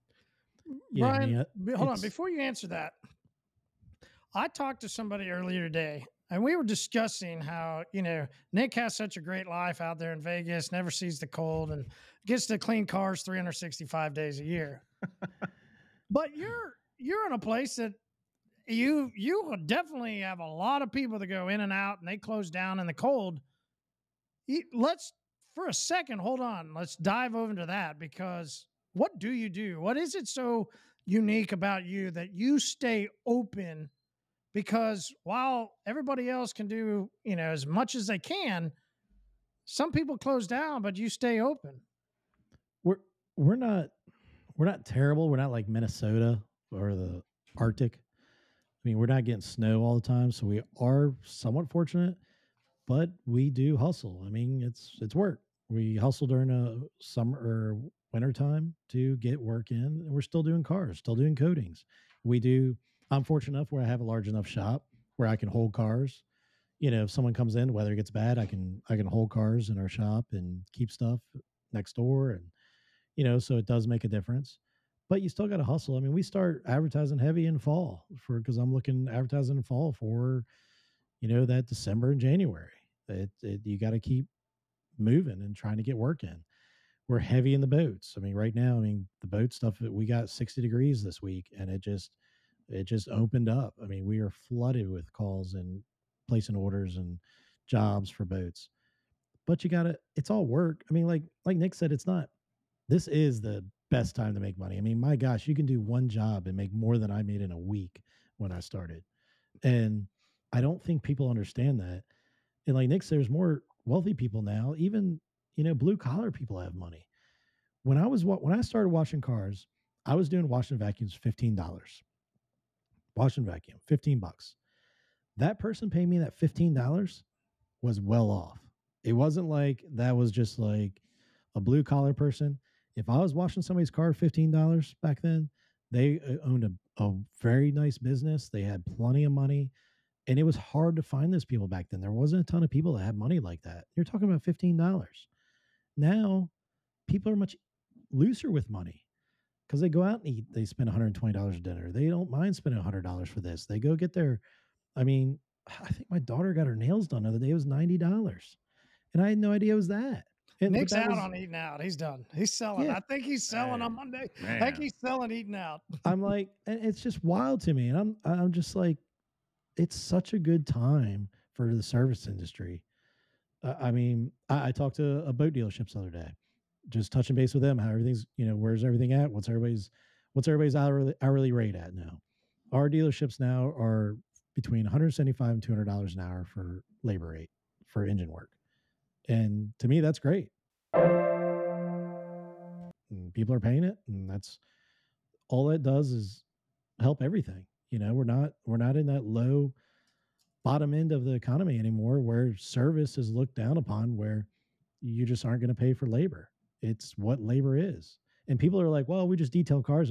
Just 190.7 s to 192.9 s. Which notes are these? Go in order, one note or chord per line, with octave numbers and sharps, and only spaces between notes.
F3 C5 D5 E5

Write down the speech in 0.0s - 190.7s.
Yeah, Brian, hold on. Before you answer that, I talked to somebody earlier today and we were discussing how you know Nick has such a great life out there in Vegas, never sees the cold, and gets to clean cars 365 days a year. but you're you're in a place that you you definitely have a lot of people that go in and out, and they close down in the cold. Let's for a second hold on. Let's dive over into that because what do you do? What is it so unique about you that you stay open? Because while everybody else can do you know as much as they can some people close down but you stay open. We're we're not we're not terrible. We're not like minnesota or the arctic. I mean we're not getting snow all the time so we are somewhat fortunate but we do hustle. I mean it's it's work. We hustle during a summer or winter time to get work in and we're still doing cars still doing coatings. We do I'm fortunate enough where I have a large enough shop where I can hold cars. You know, if someone comes in, weather gets bad, I can I can hold cars in our shop and keep stuff next door, and you know, so it does make a difference. But you still got to hustle. I mean, we start advertising heavy in fall for because I'm looking advertising in fall for, you know, that December and January. It, it you got to keep moving and trying to get work in. We're heavy in the boats. I mean, right now, I mean, the boat stuff we got 60 degrees this week, and it just it just opened up. I mean, we are flooded with calls and placing orders and jobs for boats. But you got to it's all work. I mean, like like Nick said it's not this is the best time to make money. I mean, my gosh, you can do one job and make more than I made in a week when I started. And I don't think people understand that. And like Nick there's more wealthy people now, even, you know, blue collar people have money. When I was when I started washing cars, I was doing washing vacuums $15 wash and vacuum, 15 bucks. That person paying me that $15 was well off. It wasn't like that was just like a blue collar person. If I was washing somebody's car $15 back then, they uh, owned a, a very nice business. They had plenty of money. And it was hard to find those people back then. There wasn't a ton of people that had money like that. You're talking about $15. Now, people are much looser with money because they go out and eat. They spend $120 a dinner. They don't mind spending $100 for this. They go get their, I mean, I think my daughter got her nails done the other day. It was $90. And I had no idea it was that. And Nick's out was, on eating out. He's done. He's selling. Yeah. I think he's selling Man. on Monday. Man. I think he's selling eating out. I'm like, and it's just wild to me. And I'm, I'm just like, it's such a good time for the service industry. Uh, I mean, I, I talked to a boat dealerships the other day just touching base with them how everything's you know where's everything at? What's everybody's what's everybody's hourly, hourly rate at now? Our dealerships now are between 175 and 200 dollars an hour for labor rate for engine work. And to me that's great.